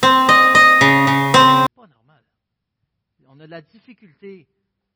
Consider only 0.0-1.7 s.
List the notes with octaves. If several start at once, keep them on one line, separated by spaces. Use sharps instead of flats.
C4
D#5
D#5
C#3
C#3
C4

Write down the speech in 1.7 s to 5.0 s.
pas normal. On a de la difficulté,